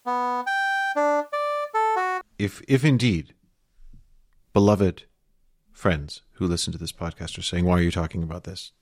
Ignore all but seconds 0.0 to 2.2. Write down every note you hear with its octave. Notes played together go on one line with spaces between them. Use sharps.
B3
G5
D4
D5
A4
F#4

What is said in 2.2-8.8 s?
if, if indeed, beloved friends who listen to this podcast are saying, "Why are you talking about this?